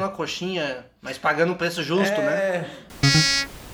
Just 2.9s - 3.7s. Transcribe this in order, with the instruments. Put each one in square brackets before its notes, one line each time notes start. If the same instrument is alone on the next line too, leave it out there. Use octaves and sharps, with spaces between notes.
[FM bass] C#3 [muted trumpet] C#4
[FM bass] D#3